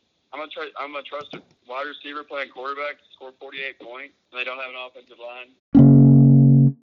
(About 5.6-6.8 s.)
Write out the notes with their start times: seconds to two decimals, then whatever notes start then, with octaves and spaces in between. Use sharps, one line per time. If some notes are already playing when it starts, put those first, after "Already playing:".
5.75 C#3 A#3 C#4